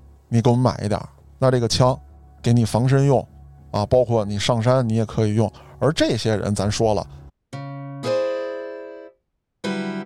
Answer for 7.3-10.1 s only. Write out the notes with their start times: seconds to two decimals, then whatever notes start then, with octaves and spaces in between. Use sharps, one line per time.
7.53 C#3
8.03 E4 G#4 A4 B4 C5 D5
9.64 D3 F#3 G3 E4 B4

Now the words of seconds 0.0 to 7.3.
你给我们买一点儿。那这个枪给你防身用，啊，包括你上山你也可以用。而这些人咱说了，